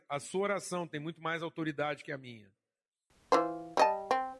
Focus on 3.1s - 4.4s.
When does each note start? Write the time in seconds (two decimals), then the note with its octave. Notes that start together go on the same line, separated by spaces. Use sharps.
3.32 E3 F4 C5
3.77 G3 D#5 A5
4.11 C4